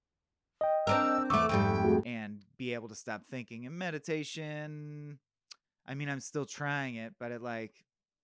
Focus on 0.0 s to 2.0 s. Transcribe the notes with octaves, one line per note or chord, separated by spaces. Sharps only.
D#5 G5
C4 D4 A#4 E6
E2 A3 C#6 D6 E6
F2 G#2 G3 G5
A3 F#4 G#4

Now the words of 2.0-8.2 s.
and be able to stop thinking. And meditation, I mean, I'm still trying it, but it like,